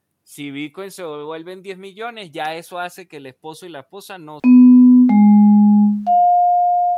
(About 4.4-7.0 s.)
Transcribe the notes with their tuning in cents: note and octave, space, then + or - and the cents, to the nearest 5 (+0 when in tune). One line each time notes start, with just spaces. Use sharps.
B3 +20
G#3 +0
F5 +25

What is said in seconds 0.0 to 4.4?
si Bitcoin se vuelven 10 millones, ya eso hace que el esposo y la esposa no